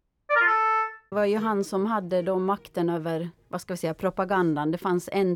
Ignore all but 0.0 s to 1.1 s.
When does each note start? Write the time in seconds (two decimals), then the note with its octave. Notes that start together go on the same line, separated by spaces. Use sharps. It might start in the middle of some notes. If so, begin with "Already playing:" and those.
0.30 D5
0.36 A#4
0.41 F4
0.47 A4